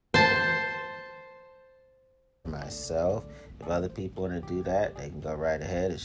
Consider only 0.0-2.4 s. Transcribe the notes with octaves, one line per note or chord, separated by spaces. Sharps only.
C5 A5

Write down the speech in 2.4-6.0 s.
myself. If other people want to do that, they can go right ahead. It's